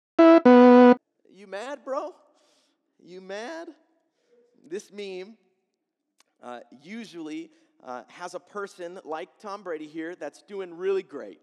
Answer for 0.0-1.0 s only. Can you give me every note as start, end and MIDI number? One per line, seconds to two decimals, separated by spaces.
0.19 0.38 64
0.45 0.92 59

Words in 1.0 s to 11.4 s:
You mad, bro? You mad? This meme uh, usually uh, has a person like Tom Brady here that's doing really great.